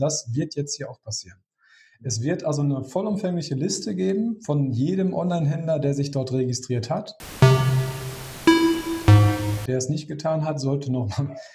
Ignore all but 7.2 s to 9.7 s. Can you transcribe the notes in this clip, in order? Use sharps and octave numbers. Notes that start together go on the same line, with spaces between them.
C3
E4
G#2